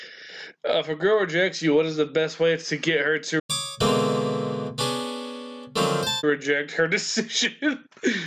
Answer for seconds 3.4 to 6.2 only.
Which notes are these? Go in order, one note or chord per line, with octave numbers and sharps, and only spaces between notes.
C#5 D6 D#6
B2 D3 E3 G#3 A#3 C4
B3 C#4 D4 G#4
D3 D#3 F3 F#3 C4 C#4
C5 A5